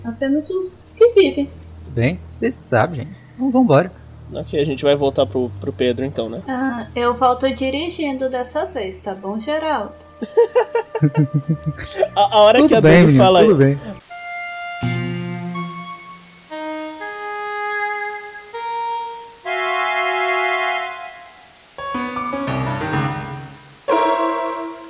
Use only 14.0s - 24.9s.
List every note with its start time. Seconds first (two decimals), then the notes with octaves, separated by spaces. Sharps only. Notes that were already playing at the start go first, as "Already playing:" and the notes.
14.11 F5
14.83 B2 F3
15.55 C#6
16.51 D#4
17.01 G#4
18.54 A#4
19.46 F#4 E5 F5 G#5 C6
21.78 C#5
21.94 B3
22.16 D6
22.33 C#4
22.47 C2
22.66 G2
22.81 D#3
22.93 C#2
23.88 E4 A#4 C5 C#5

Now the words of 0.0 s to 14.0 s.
Apenas os que vivem. Bem, vocês sabem, gente. Então vambora. Ok, a gente vai voltar pro, pro Pedro então, né? Ah, eu volto dirigindo dessa vez, tá bom, Geraldo? a, a, hora tudo que a bem, Dani menino, fala tudo bem.